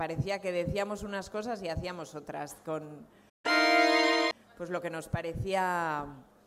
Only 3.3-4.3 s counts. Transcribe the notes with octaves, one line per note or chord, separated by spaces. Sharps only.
D#4 E4 A#4 F5 C6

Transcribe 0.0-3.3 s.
Parecía que decíamos unas cosas y hacíamos otras, con